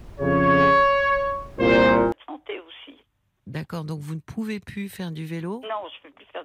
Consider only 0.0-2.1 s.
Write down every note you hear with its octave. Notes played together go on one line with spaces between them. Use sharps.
F2 C#3 C#5
C2 A#2 C5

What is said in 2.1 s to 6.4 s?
de santé aussi. D'accord, donc vous ne pouvez plus faire du vélo Non, je ne peux plus faire